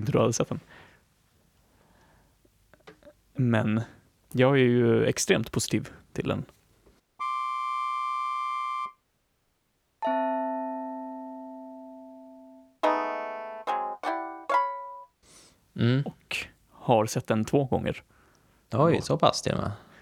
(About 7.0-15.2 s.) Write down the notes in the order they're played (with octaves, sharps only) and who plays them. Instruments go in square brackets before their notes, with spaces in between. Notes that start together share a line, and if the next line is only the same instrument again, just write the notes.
[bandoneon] C6 D6
[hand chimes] C4 E5 A5
[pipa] G#3 A3 B3 D#4
F#3 G#3 C4
E4 G4 D5 F#5
C#5 F5 B5